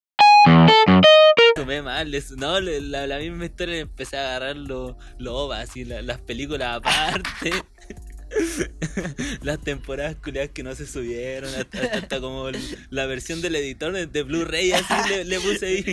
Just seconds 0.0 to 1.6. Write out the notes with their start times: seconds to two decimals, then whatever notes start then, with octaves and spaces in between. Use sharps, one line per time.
0.21 G#5
0.46 E2
0.68 A4
0.88 F#2
1.04 D#5
1.38 A#4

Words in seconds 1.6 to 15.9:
sumé más. le no, le- la, la misma historia le empecé a agarrar los lo así, la- las películas aparte. las temporadas culiadas que no se subieron. Hasta, hasta como el- la versión del editor de, de Blu-ray, así le, le puse ahí.